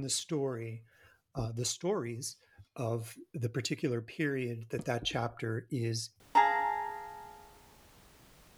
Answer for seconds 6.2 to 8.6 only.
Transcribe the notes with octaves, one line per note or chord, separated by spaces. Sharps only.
G#4 F5 A5 A#5